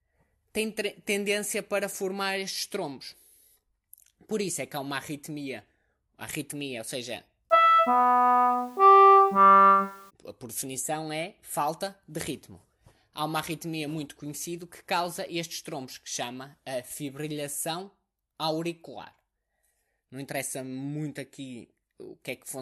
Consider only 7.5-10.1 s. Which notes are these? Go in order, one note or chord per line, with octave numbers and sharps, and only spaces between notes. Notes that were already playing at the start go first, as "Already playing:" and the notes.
E5
B3
G4
G3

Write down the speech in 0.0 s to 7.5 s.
tem tendência para formar estes trombos. Por isso é que há uma arritmia. Arritmia, ou seja,